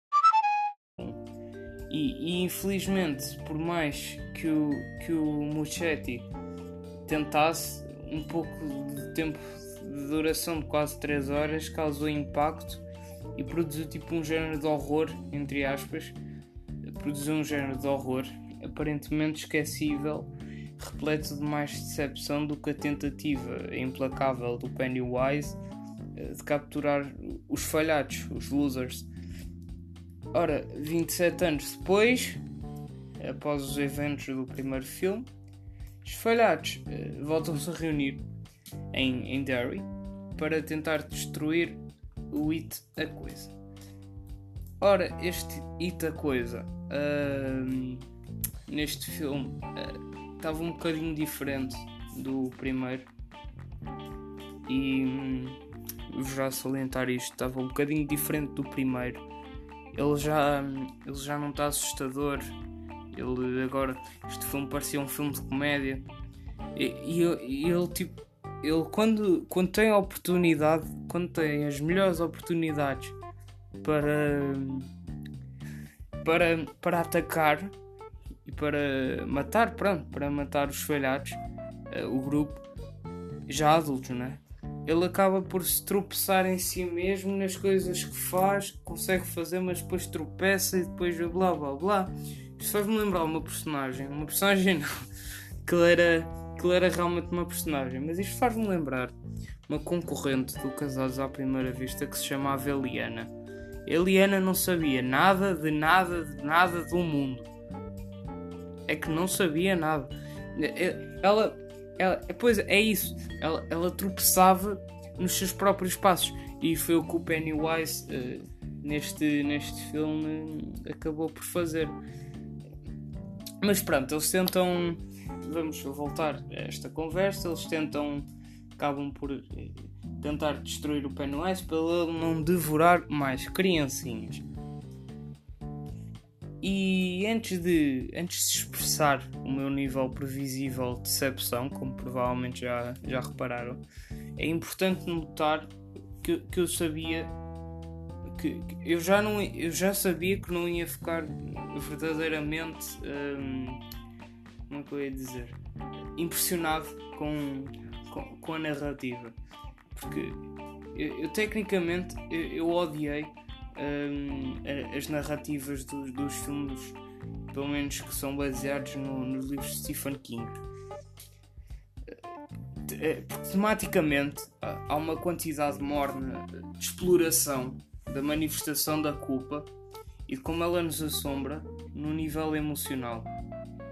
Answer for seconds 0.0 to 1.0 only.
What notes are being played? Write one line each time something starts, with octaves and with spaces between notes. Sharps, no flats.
D6
E6
A5
G#5